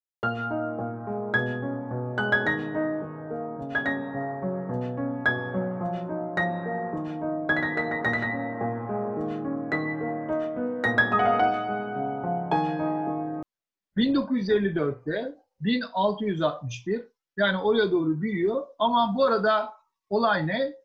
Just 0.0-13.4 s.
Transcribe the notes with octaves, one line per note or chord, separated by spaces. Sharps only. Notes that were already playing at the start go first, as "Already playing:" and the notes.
A#2 F6
D#4
A#2
G#3
B2 G#6
C#4
B2
G#3 F#6
G#6
D#3 A#6
D#4
D#3
A#3
C#3
G#6
C#4 A#6
C#3
F#3
B2
C#4
B2 G#6
F#3
F3
D#4
F3 A#6
A#3
D#3
D#4
D#3 G#6
B6
A#6
A#3 B6
A#6
A#2 A#6
B6
A#6
C#4
A#2
G#3
D#3
C#4
D#3 B6
A#3
D#4
B3
A#2 A#6
G#6
G#3 D#6
F#5
F5
D#4 F#5
G#3
C#3
F3
D#3 G#5
D#4
D#3